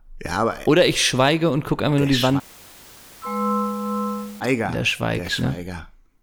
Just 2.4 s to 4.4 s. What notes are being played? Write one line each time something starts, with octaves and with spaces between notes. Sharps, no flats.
G#3 B4 C6 E6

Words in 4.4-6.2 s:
Schweiger. Der schweigt. Der ne? Schweiger.